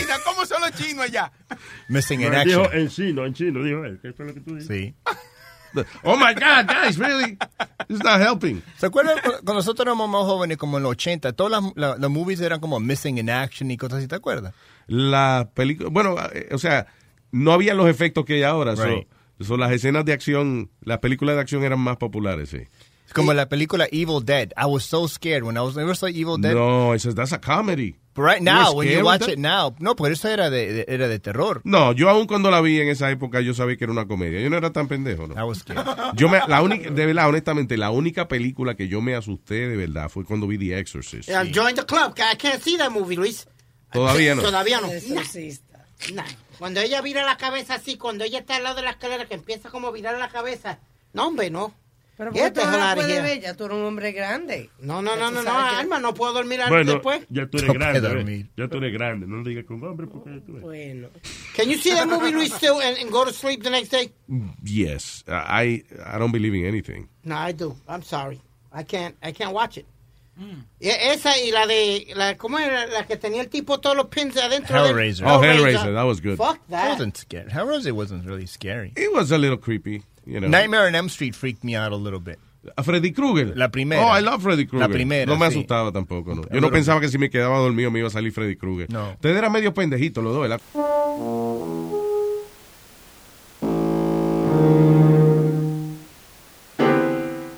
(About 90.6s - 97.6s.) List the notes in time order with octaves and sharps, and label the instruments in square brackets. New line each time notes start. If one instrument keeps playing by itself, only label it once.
[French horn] D4
A#2
E2
G#4
[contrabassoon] A1
[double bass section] D#3
[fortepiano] D3 E3 B3 C4 G4 G#4